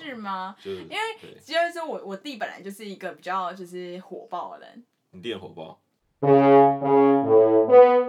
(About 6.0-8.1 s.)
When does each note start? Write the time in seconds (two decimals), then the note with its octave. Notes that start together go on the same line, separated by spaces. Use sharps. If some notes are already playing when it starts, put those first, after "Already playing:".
6.23 C#3
6.82 C#3
7.24 A2
7.68 B3